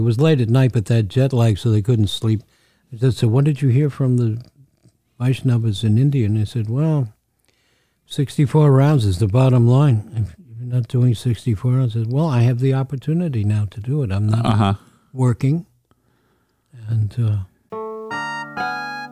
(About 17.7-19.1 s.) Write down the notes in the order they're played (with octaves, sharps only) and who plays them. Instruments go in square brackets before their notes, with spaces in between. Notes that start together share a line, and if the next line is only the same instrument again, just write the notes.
[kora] A3 [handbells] A4
[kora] D3 D4 [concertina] A#5 [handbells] F6 A#6
[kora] B3 F#5 [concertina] G#5 [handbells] F6